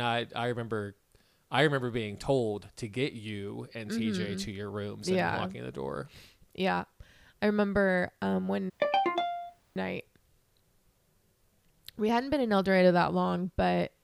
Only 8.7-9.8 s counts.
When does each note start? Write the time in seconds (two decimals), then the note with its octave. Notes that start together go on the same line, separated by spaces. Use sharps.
8.82 D5
8.94 G5
9.06 F4
9.18 F5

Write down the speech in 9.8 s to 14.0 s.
night we hadn't been in El Dorado that long, but